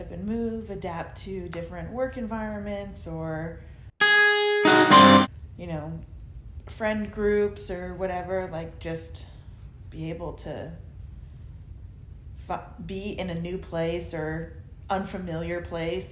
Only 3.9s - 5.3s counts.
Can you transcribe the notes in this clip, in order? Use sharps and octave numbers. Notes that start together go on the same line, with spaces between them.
G#4
D#4 F#4
G2 C4 D5 C6